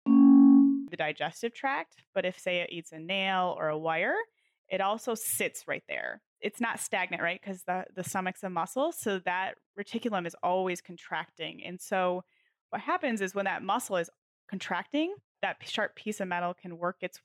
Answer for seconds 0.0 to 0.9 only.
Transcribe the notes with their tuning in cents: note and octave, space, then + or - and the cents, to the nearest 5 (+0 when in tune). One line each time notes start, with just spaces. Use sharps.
A#3 -25 C#4 +0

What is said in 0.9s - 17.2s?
the digestive tract. But if, say, it eats a nail or a wire, it also sits right there. It's not stagnant, right? Because the, the stomach's a muscle. So that reticulum is always contracting. And so what happens is when that muscle is contracting, that sharp piece of metal can work its